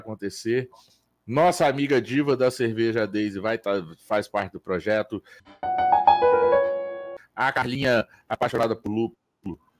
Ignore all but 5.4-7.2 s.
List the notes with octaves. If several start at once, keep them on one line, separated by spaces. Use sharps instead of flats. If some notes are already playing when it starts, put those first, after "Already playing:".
F#5
F#5
G#5
G#5
B4
A#4
B4
C#5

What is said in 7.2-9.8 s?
A Carlinha, apaixonada por lúpulo,